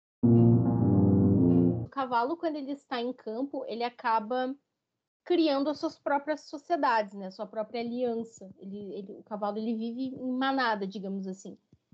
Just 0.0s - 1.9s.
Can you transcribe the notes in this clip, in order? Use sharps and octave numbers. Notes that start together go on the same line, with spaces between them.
C2 A#2
F3
C2
A#2
C2 G2
F3
C2
A#2
F2 D#3
A#3
D#3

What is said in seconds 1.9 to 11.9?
O cavalo, quando ele está em campo, ele acaba criando as suas próprias sociedades, né? Sua própria aliança. Ele, ele, o cavalo ele vive em manada, digamos assim.